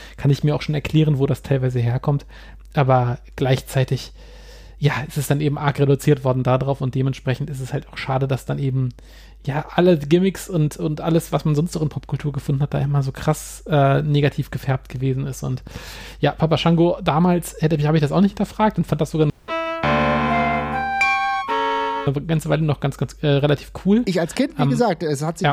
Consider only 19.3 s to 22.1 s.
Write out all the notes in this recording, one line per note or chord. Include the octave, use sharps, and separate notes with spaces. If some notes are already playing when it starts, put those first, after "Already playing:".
E4
D2 A#3 C5 D5
F5
G5
C#6 D7
C#4 A4 A#5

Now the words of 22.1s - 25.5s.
eine ganze Weile noch ganz, ganz äh, relativ cool. Ich als Kind, wie ähm, gesagt, es hat sich ja.